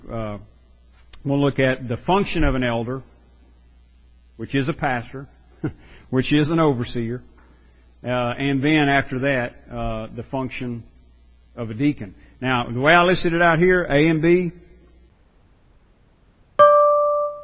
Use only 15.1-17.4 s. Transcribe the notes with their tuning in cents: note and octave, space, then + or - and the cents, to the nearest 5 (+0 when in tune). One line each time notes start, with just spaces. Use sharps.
D5 +0 D6 +0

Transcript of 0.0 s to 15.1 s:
Uh, we'll look at the function of an elder which is a pastor, which is an overseer, uh, and then after that, uh, the function of a deacon. Now, the way I listed it out here, A and B,